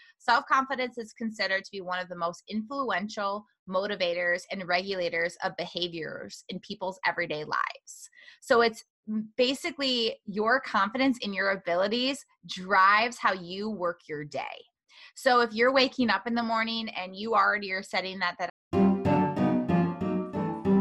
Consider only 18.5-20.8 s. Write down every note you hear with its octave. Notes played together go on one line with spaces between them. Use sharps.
G3 C4 F4
D3 F#3 A#3 D4
C#3 F#3 B3 D#4
F3 A#3 C#4 F4
F#3 A#3 D#4
E3 A3 D4
E3 G3 C4